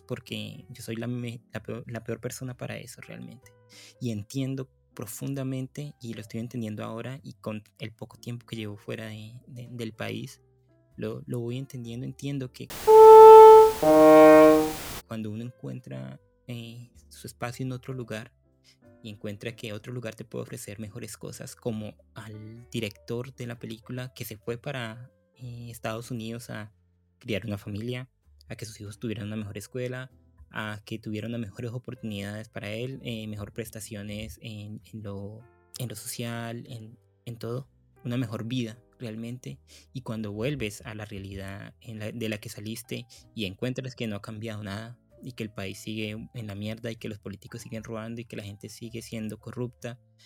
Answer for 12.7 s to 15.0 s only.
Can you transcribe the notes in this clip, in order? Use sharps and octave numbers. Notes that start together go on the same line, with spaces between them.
A4
D#3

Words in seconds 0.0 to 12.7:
porque yo soy la, la, peor, la peor persona para eso realmente. Y entiendo profundamente y lo estoy entendiendo ahora y con el poco tiempo que llevo fuera del país, lo, lo, voy entendiendo. Entiendo que